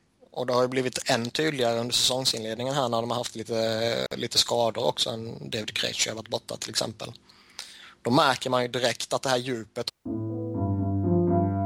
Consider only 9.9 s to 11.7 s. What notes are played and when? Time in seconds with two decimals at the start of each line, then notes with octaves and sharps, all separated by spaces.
10.05 A2
10.30 B3
10.54 G2
10.79 G2
11.03 F3
11.27 G2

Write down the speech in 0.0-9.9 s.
Och det har ju blivit än tydligare under säsongsinledningen här när de har haft lite, lite skador också. En David Krejci har varit borta till exempel. Då märker man ju direkt att det här djupet